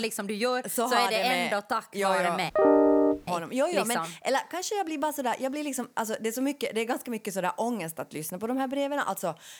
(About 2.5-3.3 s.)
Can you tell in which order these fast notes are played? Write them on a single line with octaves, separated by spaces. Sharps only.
D#5 G4 A#4 D4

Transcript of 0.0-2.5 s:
liksom du gör så, har är det med- ändå tack jo, vare mig.